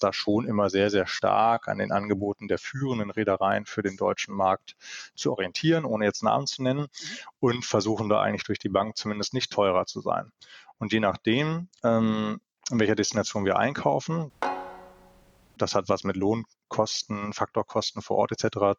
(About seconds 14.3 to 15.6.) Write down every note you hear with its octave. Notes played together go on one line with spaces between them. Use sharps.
F#3 C#4 G#5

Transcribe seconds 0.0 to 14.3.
da schon immer sehr, sehr stark an den Angeboten der führenden Reedereien für den deutschen Markt zu orientieren, ohne jetzt Namen zu nennen, und versuchen da eigentlich durch die Bank zumindest nicht teurer zu sein. Und je nachdem, ähm, in welcher Destination wir einkaufen.